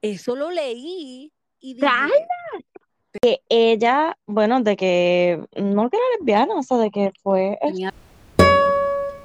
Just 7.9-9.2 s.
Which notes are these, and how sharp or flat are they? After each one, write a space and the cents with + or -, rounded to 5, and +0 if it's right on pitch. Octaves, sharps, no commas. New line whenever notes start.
C#5 +25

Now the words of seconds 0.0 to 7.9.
Eso lo leí y dije. Que ella, bueno, de que no que era lesbiana, o sea, de que fue Tenía